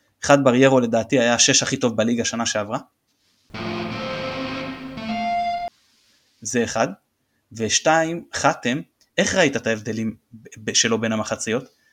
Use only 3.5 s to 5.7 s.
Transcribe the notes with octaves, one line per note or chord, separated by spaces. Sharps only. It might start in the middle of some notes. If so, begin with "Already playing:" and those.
A2 F3
D#2 C4
A3
F5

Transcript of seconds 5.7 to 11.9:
זה אחד, ושתיים, חתם, איך ראית את ההבדלים שלו בין המחציות?